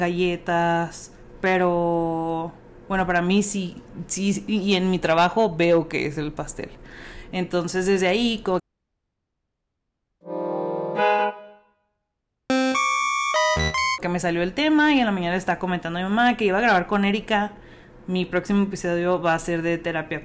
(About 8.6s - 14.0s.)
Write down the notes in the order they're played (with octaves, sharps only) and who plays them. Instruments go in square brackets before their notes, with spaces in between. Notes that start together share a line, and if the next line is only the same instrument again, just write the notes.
[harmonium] D#3 F3 G3
[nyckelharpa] G#3 B4
[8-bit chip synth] C4
C#6 D6
D#5 B5
D#2 B6
C6 C#7